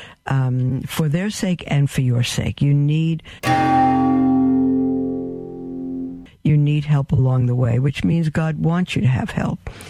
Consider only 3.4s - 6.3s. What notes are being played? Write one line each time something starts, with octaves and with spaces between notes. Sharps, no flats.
F2 C3 D#4